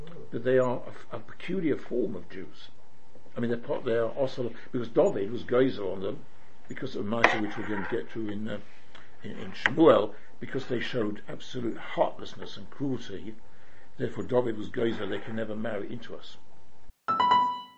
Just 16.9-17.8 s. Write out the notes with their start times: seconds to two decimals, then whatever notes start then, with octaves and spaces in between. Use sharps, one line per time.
17.08 E6
17.20 B5
17.31 B5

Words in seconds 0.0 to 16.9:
But they are a, a peculiar form of Jews. I mean, they're part, they are also, because David was geyser on them, because of Micah, which we're going to get to in, uh, in, in Shemuel, because they showed absolute heartlessness and cruelty. Therefore, David was geyser, they can never marry into us.